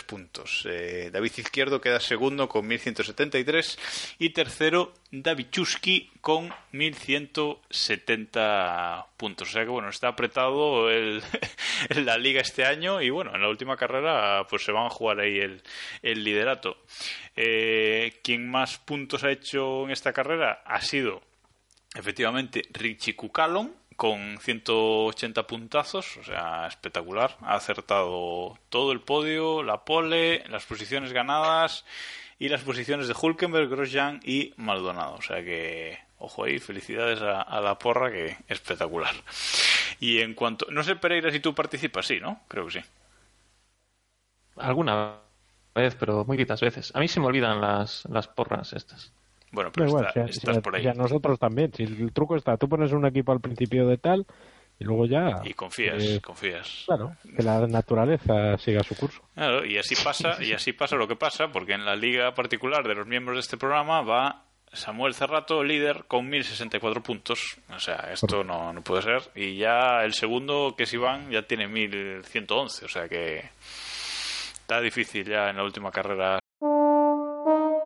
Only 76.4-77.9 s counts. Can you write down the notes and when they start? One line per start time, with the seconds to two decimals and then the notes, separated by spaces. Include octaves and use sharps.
76.63 D4
77.46 D#4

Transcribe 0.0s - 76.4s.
puntos. Eh, David Izquierdo queda segundo con 1173 y tercero David Chusky con 1170 puntos. O sea que bueno, está apretado la liga este año y bueno, en la última carrera pues se van a jugar ahí el, el liderato. Eh, quien más puntos ha hecho en esta carrera ha sido efectivamente Richie Cucalon con 180 puntazos, o sea, espectacular. Ha acertado todo el podio, la pole, las posiciones ganadas y las posiciones de Hulkenberg, Grosjean y Maldonado. O sea que, ojo ahí, felicidades a, la porra, que espectacular. Y en cuanto. No sé, Pereira, si tú participas, sí, ¿no? Creo que sí. Alguna vez, pero muy poquitas veces. A mí se me olvidan las, las porras estas. Bueno, pero Pero bueno, está- si- estás si- por ahí. si a nosotros también. Si el truco está, tú pones un equipo al principio de tal y luego ya. Y confías, eh, confías. Claro, que la naturaleza siga su curso. Claro, y así pasa, y así pasa lo que pasa, porque en la liga particular de los miembros de este programa va Samuel Cerrato, líder, con 1064 puntos. O sea, esto no, no puede ser. Y ya el segundo, que es Iván, ya tiene 1111. O sea que está difícil ya en la última carrera